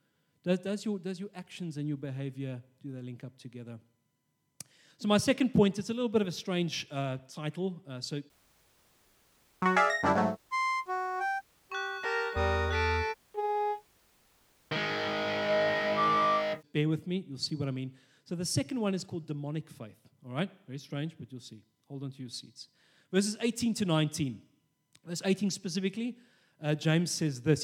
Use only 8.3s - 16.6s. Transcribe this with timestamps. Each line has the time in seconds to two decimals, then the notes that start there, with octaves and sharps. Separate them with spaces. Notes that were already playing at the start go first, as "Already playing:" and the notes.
9.62 F#3 F#4
9.76 G#4 D5 E5 F5
9.90 A#6
10.03 F#2 D3 G3 D4 E4
10.15 G#2 F#3 A3
10.52 C6
10.88 F#4
11.20 G5
11.72 G4 C#6 F#6
12.03 G4 A#4 A5 A#6
12.36 E2 G3 A#4 D#6
12.71 A4 D#6 F6 F#6 B6 D7
13.36 G#4
14.72 D#3 G#3
15.48 D#5
15.96 D6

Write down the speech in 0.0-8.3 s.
Does, does, your, does your actions and your behavior, do they link up together? So my second point, it's a little bit of a strange uh, title, uh, so